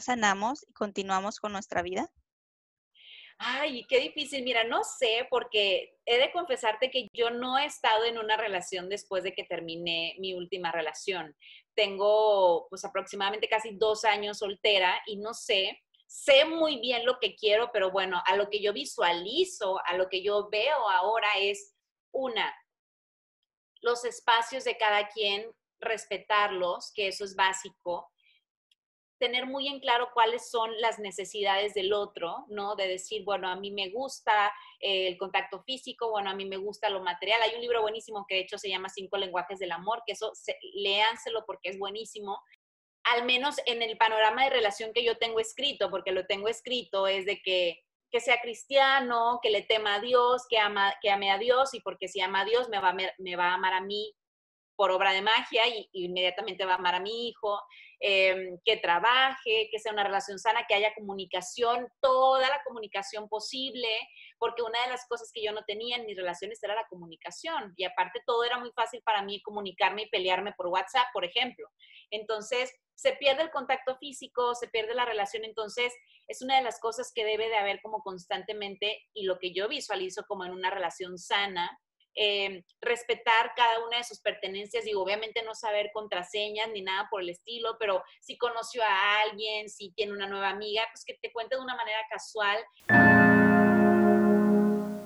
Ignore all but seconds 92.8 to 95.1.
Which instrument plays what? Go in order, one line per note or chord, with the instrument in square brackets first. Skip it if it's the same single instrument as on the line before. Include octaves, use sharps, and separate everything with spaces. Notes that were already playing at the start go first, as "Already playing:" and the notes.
[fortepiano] F2 A#2 [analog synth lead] G#3 [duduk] F4 [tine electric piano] A6